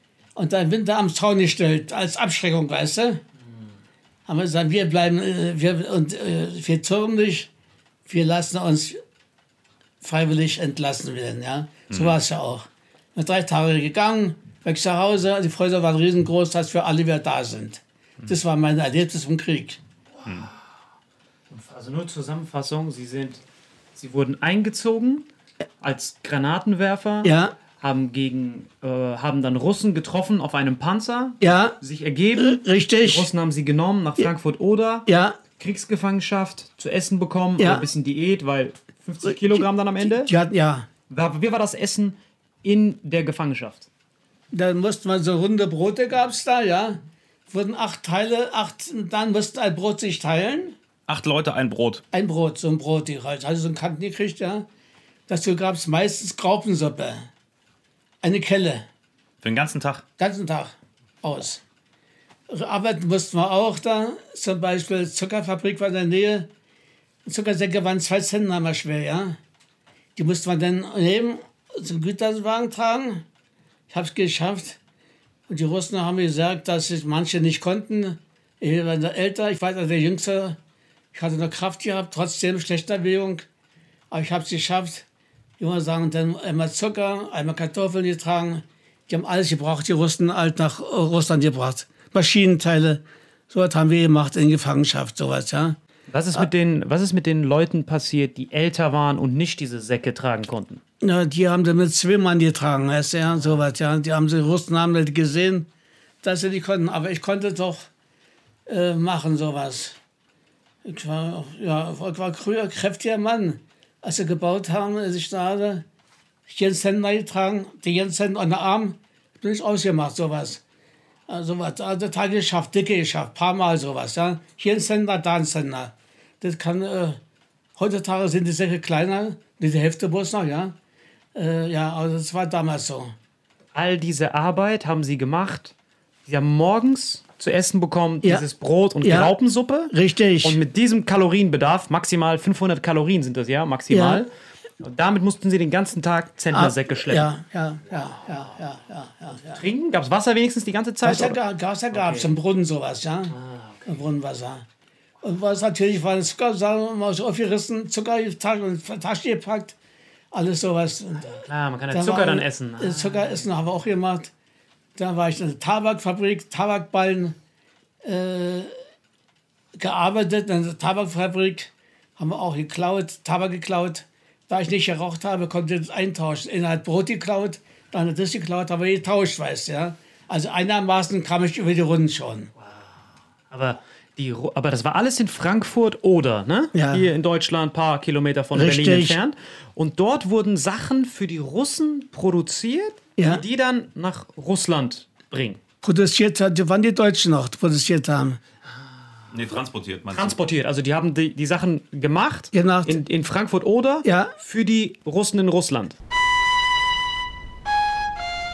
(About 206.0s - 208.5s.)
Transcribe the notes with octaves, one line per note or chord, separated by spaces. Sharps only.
B5
G#5
F5